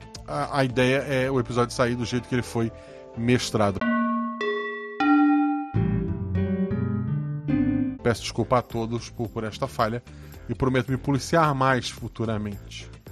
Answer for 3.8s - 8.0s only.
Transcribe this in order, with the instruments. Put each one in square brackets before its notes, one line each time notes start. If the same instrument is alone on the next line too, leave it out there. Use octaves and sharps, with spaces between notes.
[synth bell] A#3
G#4
D4
[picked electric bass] A1 A#2 E3 G3
F#2
F#3 G3
G2 B2 G#3
D3
G#1 B3 C4 D4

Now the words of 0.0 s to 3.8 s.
a, a ideia é o episódio sair do jeito que ele foi mestrado.